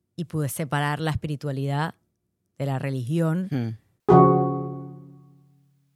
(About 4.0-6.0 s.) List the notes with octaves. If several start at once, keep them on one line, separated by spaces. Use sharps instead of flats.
C#3 F3 F#4 G#4